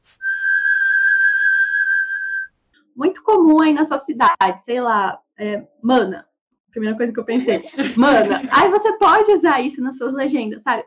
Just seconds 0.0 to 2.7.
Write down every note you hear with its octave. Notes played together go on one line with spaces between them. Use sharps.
G6 G#6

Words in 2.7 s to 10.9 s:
muito comum aí na sua cidade, sei lá, é, mana. Primeira coisa que eu pensei, mana. Aí você pode usar isso nas suas legendas, sabe?